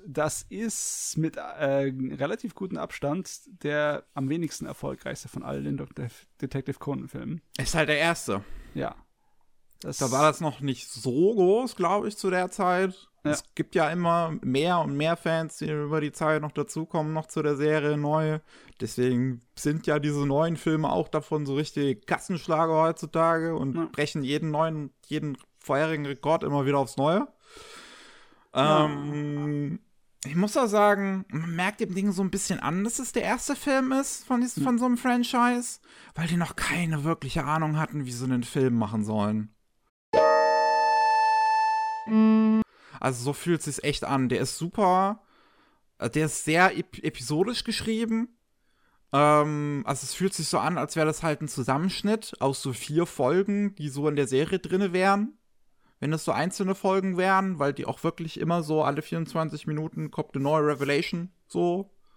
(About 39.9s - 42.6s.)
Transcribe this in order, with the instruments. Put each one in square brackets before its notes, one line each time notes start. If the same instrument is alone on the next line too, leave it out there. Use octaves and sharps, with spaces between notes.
[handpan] A#4 C#5 D#5 [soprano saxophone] A5
[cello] A3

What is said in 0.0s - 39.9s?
Das ist mit äh, relativ gutem Abstand der am wenigsten erfolgreichste von all den Dr. Detective Conan-Filmen. Ist halt der erste. Ja. Das da war das noch nicht so groß, glaube ich, zu der Zeit. Ja. Es gibt ja immer mehr und mehr Fans, die über die Zeit noch dazukommen, noch zu der Serie neu. Deswegen sind ja diese neuen Filme auch davon so richtig Kassenschlager heutzutage und ja. brechen jeden neuen, jeden vorherigen Rekord immer wieder aufs Neue. Ja. Ähm, ich muss auch sagen, man merkt dem Ding so ein bisschen an, dass es der erste Film ist von, diesem, von so einem Franchise, weil die noch keine wirkliche Ahnung hatten, wie sie einen Film machen sollen.